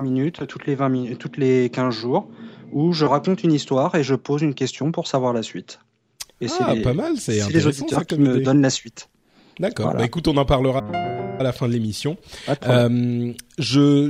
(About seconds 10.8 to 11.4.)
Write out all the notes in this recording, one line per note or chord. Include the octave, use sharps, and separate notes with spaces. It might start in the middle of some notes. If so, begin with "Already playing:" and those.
Already playing: G#2
F3 F5
B2
G3